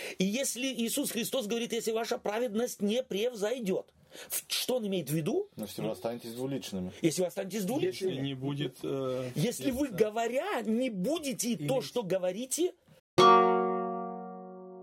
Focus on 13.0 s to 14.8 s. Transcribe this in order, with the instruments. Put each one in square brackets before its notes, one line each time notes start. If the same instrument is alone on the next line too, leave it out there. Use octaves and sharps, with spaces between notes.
[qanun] F#3 A#3 C#6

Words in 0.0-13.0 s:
И если Иисус Христос говорит, если ваша праведность не превзойдет, что он имеет в виду? Но если вы останетесь двуличными. Если вы останетесь двуличными. И не будет... э, Если вы, говоря, не будете то, что говорите,